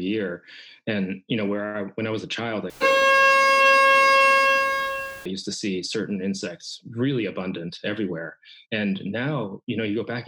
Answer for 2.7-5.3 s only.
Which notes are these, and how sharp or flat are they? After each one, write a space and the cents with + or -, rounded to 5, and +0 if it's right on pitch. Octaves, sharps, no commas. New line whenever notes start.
C#5 -35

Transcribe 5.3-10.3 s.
used to see certain insects really abundant everywhere, and now you know you go back